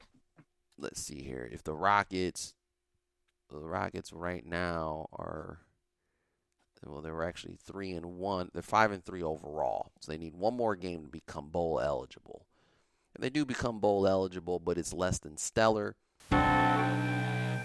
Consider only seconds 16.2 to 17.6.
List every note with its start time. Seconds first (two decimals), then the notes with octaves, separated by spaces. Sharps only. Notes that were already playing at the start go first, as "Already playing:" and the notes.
16.32 B1 C4 D4 F#4 A4
16.78 G5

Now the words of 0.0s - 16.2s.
let's see here, if the Rockets, the Rockets right now are well, they were actually three and one. They're five and three overall, so they need one more game to become bowl eligible. If they do become bowl eligible, but it's less than stellar,